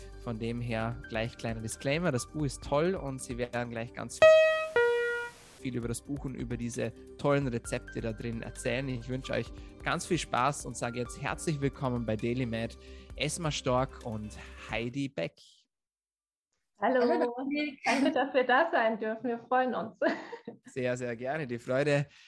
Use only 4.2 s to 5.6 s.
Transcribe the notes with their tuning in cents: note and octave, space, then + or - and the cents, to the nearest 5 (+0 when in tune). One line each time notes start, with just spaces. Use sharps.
D#5 +30
A#4 +35